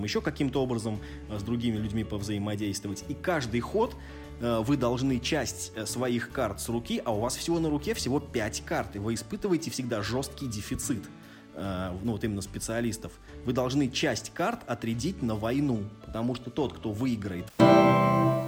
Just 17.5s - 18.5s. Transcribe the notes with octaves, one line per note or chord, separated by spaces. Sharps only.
E2 C3 G3 C4 E4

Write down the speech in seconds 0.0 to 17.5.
еще каким-то образом э, с другими людьми повзаимодействовать. И каждый ход э, вы должны часть своих карт с руки, а у вас всего на руке всего 5 карт, и вы испытываете всегда жесткий дефицит. Э, ну вот именно специалистов, вы должны часть карт отрядить на войну, потому что тот, кто выиграет